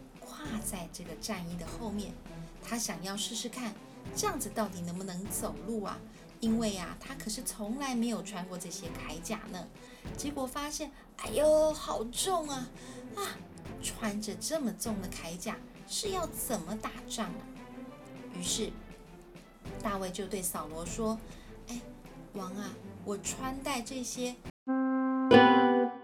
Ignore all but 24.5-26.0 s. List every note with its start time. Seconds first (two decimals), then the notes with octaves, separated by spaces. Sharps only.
24.68 C4
25.31 B3 G4 B4